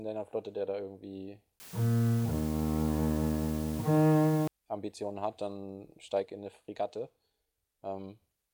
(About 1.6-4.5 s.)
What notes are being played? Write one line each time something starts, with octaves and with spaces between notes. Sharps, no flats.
A#2
D#2
D#3